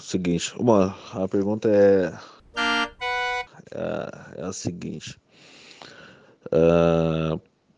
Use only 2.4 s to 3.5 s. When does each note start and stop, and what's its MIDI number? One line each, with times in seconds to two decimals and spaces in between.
2.56 2.83 58
2.56 2.83 62
2.56 2.83 89
2.56 2.83 91
3.01 3.41 71
3.01 3.41 78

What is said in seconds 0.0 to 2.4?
Seguinte. Uma, a pergunta é,